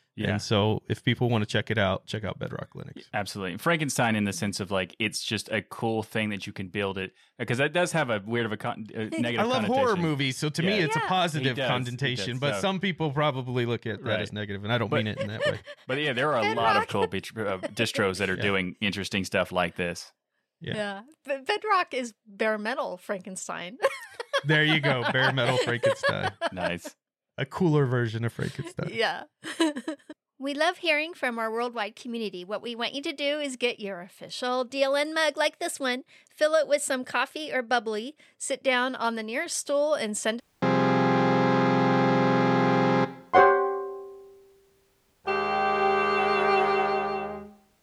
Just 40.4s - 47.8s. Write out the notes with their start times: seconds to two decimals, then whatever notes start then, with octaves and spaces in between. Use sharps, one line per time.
40.62 C3 F3 G3 C4 G#4
43.34 G4 C5 C#5 F#5 C6
45.26 D#2 G#3 G4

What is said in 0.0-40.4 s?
Yeah. And so if people want to check it out, check out Bedrock Linux. Absolutely. Frankenstein in the sense of like it's just a cool thing that you can build it because that does have a weird of a, con- a negative I love horror movies, so to yeah. me it's yeah. a positive connotation, but so. some people probably look at that right. as negative and I don't but, mean it in that way. But yeah, there are a lot of cool beach, uh, distros that are doing interesting stuff like this. Yeah. yeah. Bedrock is bare metal Frankenstein. there you go, bare metal Frankenstein. nice a cooler version of Frankenstein. Yeah. we love hearing from our worldwide community. What we want you to do is get your official DLN mug like this one, fill it with some coffee or bubbly, sit down on the nearest stool, and send